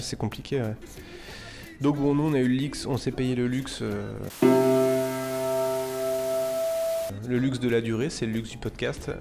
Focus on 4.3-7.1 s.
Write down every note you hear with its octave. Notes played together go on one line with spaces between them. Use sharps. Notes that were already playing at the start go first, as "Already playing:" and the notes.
C3 E5